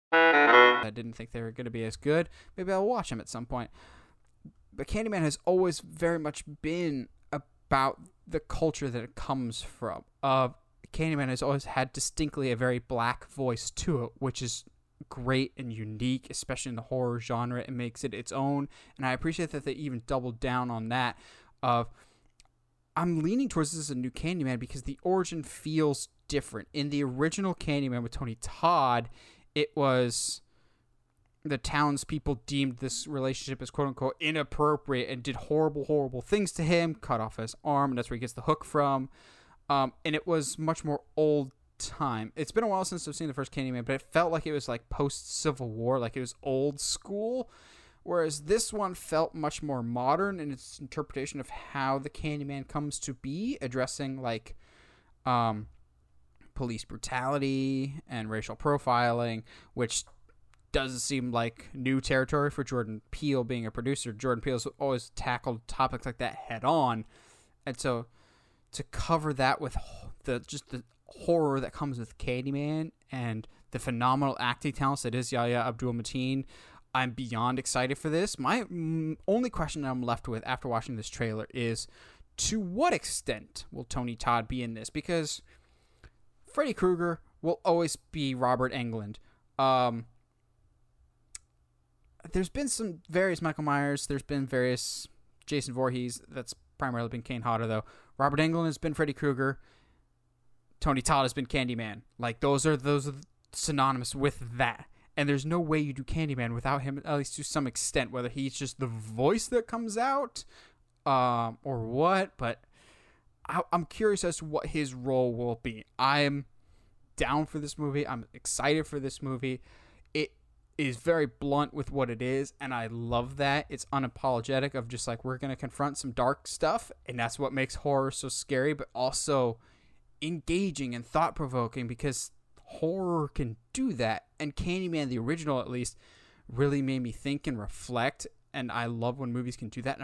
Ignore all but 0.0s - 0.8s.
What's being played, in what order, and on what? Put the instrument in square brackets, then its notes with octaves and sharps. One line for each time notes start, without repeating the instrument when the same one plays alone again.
[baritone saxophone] E3
D3
A#2
B2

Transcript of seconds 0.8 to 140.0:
I didn't think they were going to be as good. Maybe I'll watch them at some point. But Candyman has always very much been about the culture that it comes from. Uh, Candyman has always had distinctly a very black voice to it, which is great and unique, especially in the horror genre. It makes it its own, and I appreciate that they even doubled down on that. Of I'm leaning towards this as a new Candyman because the origin feels different. In the original Candyman with Tony Todd, it was the townspeople deemed this relationship as quote unquote inappropriate and did horrible, horrible things to him, cut off his arm, and that's where he gets the hook from. Um, and it was much more old time. It's been a while since I've seen the first Candyman, but it felt like it was like post Civil War, like it was old school. Whereas this one felt much more modern in its interpretation of how the Candyman comes to be, addressing like um, police brutality and racial profiling, which doesn't seem like new territory for Jordan Peele being a producer. Jordan Peele's always tackled topics like that head on. And so to cover that with the just the horror that comes with Candyman and the phenomenal acting talents that is Yahya Abdul Mateen, I'm beyond excited for this. My only question that I'm left with after watching this trailer is to what extent will Tony Todd be in this? Because Freddy Krueger will always be Robert Englund. Um, there's been some various Michael Myers. There's been various Jason Voorhees. That's primarily been Kane Hodder though. Robert Englund has been Freddy Krueger. Tony Todd has been Candyman. Like those are those are synonymous with that. And there's no way you do Candyman without him, at least to some extent, whether he's just the voice that comes out, um, or what. But I, I'm curious as to what his role will be. I'm down for this movie. I'm excited for this movie is very blunt with what it is and i love that it's unapologetic of just like we're going to confront some dark stuff and that's what makes horror so scary but also engaging and thought-provoking because horror can do that and candyman the original at least really made me think and reflect and i love when movies can do that and